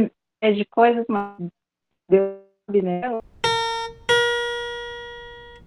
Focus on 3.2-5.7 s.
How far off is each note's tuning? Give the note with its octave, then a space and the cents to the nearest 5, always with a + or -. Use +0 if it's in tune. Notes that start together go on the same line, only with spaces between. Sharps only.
A#4 -30
A#4 +40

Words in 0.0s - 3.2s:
é de coisas, mas Deus sabe, né,